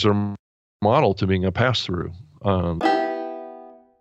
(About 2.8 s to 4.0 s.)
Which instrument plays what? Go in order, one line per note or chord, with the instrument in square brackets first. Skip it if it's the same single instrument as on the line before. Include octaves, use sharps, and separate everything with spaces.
[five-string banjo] B3 E4 G4